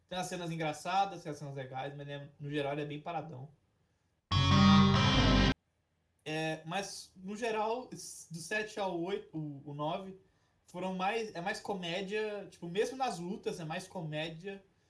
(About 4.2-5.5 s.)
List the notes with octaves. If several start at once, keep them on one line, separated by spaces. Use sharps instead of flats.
F#1 C#3 F#3
D#3 G3
C2 A2 C4
G1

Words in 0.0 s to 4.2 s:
Tem as cenas engraçadas, tem as cenas legais, mas é- no geral ele é bem paradão.